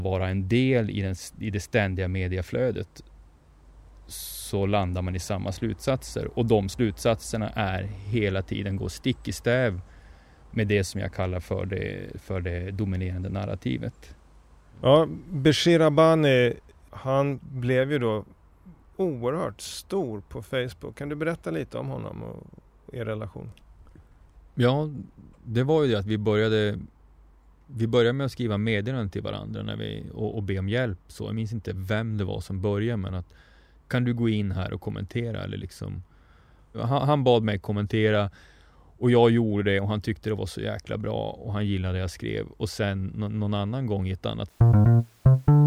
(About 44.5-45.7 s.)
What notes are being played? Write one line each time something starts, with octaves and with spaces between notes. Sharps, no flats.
A#2
G#2
A#2
C3
D3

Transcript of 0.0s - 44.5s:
vara en del i, den, i det ständiga mediaflödet så landar man i samma slutsatser. Och de slutsatserna är hela tiden går stick i stäv med det som jag kallar för det, för det dominerande narrativet. Ja, Bashir Abani, han blev ju då oerhört stor på Facebook. Kan du berätta lite om honom och er relation? Ja, det var ju det att vi började vi började med att skriva meddelanden till varandra när vi, och, och be om hjälp. Så jag minns inte vem det var som började men att kan du gå in här och kommentera? Eller liksom, han, han bad mig kommentera och jag gjorde det och han tyckte det var så jäkla bra och han gillade det jag skrev. Och sen någon annan gång i ett annat